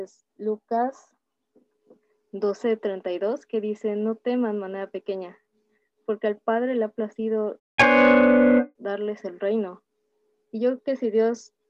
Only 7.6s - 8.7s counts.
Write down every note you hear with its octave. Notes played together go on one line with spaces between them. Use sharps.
B3 D4 C5 C#5 G#5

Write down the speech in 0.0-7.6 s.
es Lucas 12.32, que dice, no teman manera pequeña, porque al Padre le ha placido